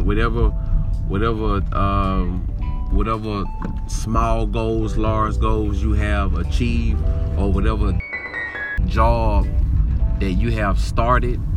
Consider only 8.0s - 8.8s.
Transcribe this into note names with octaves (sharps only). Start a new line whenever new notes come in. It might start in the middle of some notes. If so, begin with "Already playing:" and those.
Already playing: C#7
B6
B6
A#6
G#6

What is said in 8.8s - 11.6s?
job that you have started